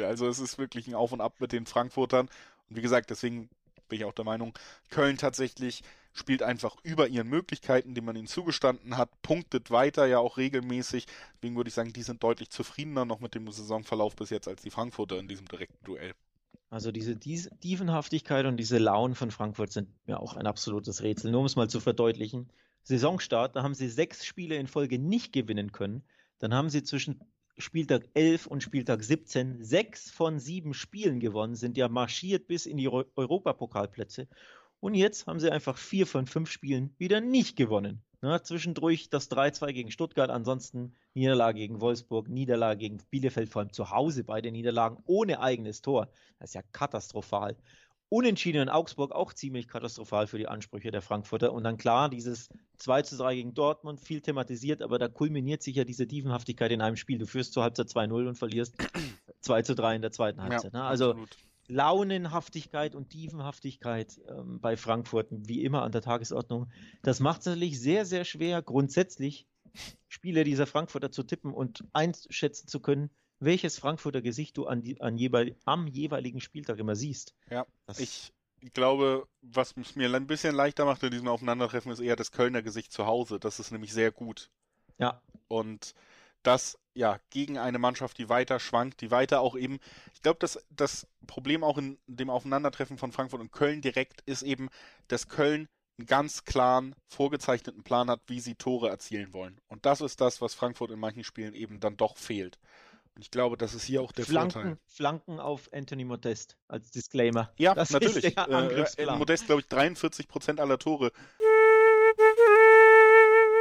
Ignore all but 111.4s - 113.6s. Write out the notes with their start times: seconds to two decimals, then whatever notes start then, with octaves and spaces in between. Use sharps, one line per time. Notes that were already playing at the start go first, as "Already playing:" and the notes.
111.41 A4
112.18 A4
112.37 A#4
112.47 G#4
112.56 A4